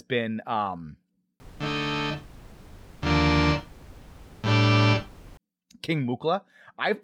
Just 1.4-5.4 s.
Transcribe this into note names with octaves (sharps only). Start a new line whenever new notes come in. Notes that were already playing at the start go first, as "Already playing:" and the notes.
D3 A3 D#4
D#2 D3 F3 A#3 D4
A2 G3 D4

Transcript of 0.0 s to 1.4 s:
been um